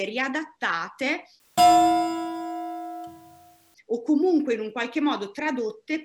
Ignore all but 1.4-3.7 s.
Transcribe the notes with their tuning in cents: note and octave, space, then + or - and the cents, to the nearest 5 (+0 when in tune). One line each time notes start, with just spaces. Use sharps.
E4 +0 F5 +30